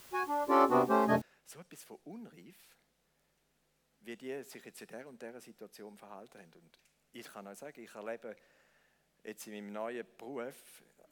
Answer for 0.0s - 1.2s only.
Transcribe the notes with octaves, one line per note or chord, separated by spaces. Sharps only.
F#4 G#5
D4
C#4 D4 F4 G4 A4 D5
C3 B3 C4 D4 F#4
A3 C#4 G4 C5
F#2 C3 A3 D4 D#5 G#5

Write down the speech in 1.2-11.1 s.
so etwas von unreif, wie die sich jetzt in der und der Situation verhalten haben. Und ich kann euch sagen, ich erlebe jetzt in meinem neuen Beruf